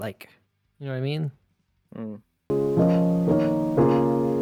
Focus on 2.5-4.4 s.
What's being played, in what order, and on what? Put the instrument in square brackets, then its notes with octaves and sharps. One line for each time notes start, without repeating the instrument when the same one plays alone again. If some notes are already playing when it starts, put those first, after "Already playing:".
Already playing: [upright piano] C#3 G#3 F4
F3 C#4 A#4 D#5
D#3 A#3 D#4 A#4 C#5
C#3 A#3 F4 G#4